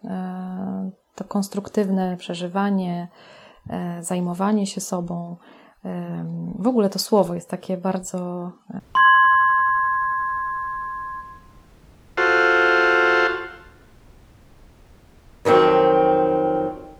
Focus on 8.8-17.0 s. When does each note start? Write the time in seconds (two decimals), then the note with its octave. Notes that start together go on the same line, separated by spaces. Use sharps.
8.95 C6 G#6
12.17 F4 F#4 A4 C5
15.45 F2 D#3 F#3 C4